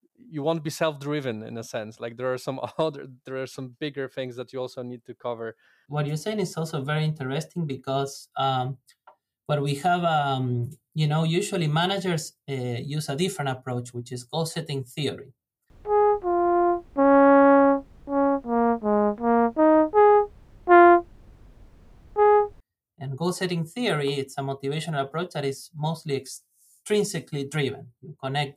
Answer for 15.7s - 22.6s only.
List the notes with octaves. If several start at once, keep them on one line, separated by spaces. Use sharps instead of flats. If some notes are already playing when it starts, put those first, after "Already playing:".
G#4
F4
C#4
C#4
A#3
G#3
A#3
D#4
G#4
F4
G#4